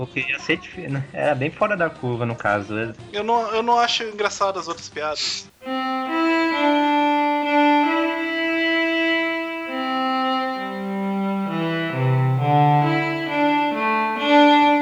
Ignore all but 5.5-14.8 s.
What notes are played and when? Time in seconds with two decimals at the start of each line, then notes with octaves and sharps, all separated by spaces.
5.64 C4
6.09 E4
6.55 D4
7.44 D4
7.89 E4
9.70 C4
10.59 G3
11.49 E3
11.94 C3
12.39 D3
12.84 E4
13.29 D4
13.74 A3
14.19 D4